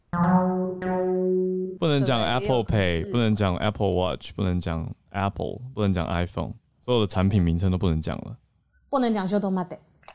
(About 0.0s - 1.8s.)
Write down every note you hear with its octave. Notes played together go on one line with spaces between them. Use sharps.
F3
F#3
F#3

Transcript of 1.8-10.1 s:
不能讲 Apple Pay，不能讲 Apple Watch，不能讲 Apple，不能讲 iPhone，所有的产品名称都不能讲了。不能讲 s h o t o m a t